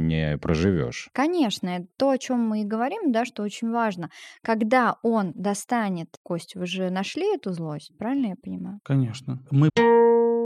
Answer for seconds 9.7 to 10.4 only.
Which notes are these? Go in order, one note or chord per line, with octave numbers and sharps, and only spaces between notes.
A#3